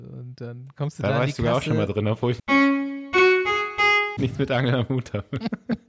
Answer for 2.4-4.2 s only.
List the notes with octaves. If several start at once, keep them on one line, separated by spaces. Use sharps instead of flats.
C#4
F#4
G#4
G#4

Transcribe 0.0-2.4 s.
Und dann kommst du da da war ich sogar auch schon mal drin, obwohl ich